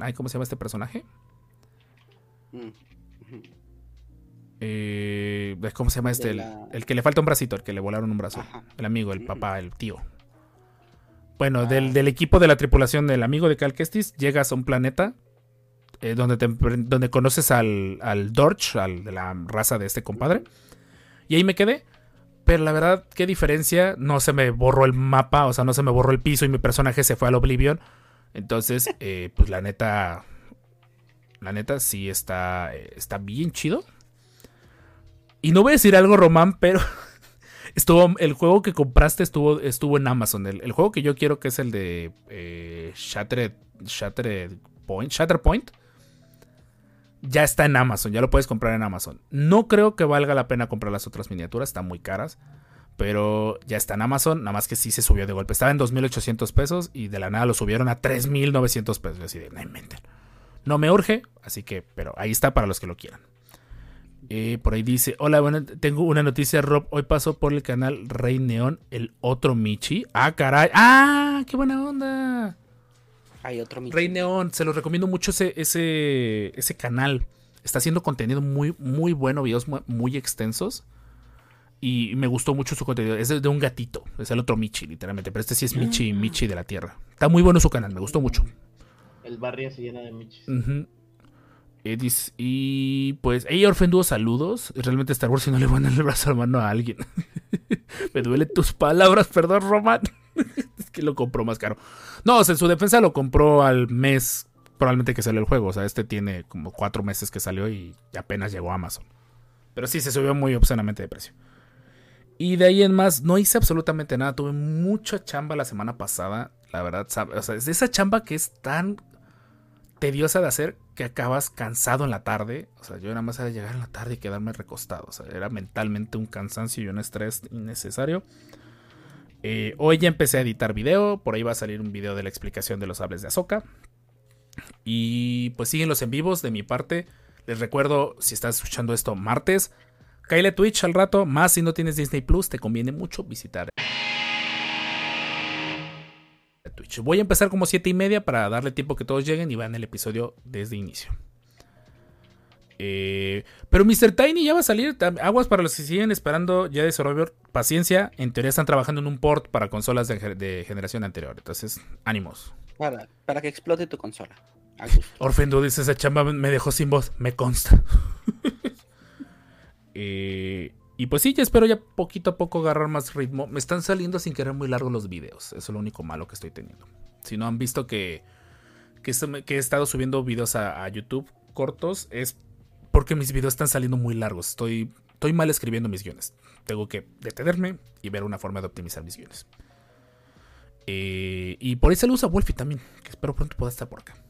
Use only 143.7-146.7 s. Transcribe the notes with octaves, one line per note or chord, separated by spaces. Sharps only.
D#2 G#4